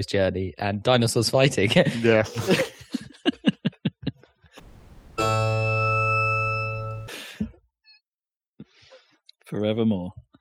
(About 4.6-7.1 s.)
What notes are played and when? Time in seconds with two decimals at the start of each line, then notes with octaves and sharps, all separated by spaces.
5.19 A2 A3 E6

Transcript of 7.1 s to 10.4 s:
Forevermore.